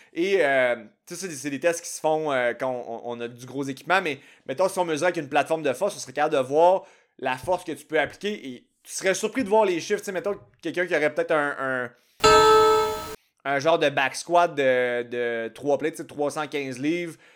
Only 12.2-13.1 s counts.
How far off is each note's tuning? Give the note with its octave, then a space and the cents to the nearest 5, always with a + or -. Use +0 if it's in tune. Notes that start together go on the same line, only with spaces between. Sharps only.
D#4 +5 A4 -20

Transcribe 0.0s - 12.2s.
Et euh, ça, c'est des tests qui se font quand on, a du gros équipement. Mais mettons, si on mesurait avec une plateforme de force, on serait capable de voir la force que tu peux appliquer. Et tu serais surpris de voir les chiffres. Tu sais, mettons quelqu'un qui aurait peut-être un,